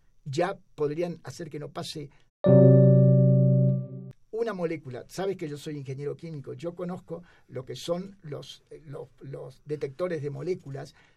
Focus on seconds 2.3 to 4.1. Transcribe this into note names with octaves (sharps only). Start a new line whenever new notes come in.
C3 F#3 D5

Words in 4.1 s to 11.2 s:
una molécula. Sabes que yo soy ingeniero químico, yo conozco lo que son los, eh, los, los detectores de moléculas